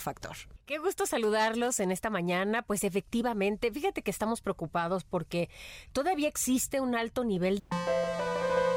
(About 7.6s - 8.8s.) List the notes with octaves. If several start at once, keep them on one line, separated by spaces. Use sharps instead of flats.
F3 A5 C6
C5 E5
C5 E5
B4 D5
D5
C5
B4
C5